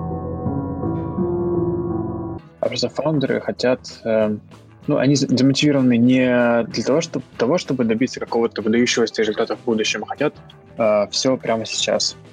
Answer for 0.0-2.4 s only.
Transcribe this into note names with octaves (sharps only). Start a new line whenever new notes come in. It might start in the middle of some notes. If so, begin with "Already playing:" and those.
Already playing: F1 E2
F1
C#3
A1
F3
A1
A2